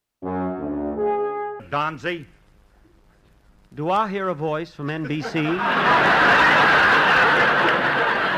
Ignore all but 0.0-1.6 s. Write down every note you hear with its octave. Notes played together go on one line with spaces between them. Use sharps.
F#2
D2
G#4